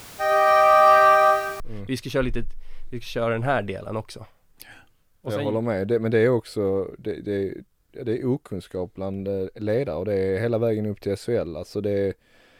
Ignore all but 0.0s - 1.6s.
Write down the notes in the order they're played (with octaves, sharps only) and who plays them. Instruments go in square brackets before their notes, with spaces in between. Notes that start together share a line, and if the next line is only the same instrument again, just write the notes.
[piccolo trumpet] G4 [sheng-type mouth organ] D#5 G5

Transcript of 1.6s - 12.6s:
Mm. Vi ska köra lite, vi ska köra den här delen också. Och jag håller med, det, men det är också, det, det, det är okunskap bland eh, ledare och det är hela vägen upp till SHL. Alltså det,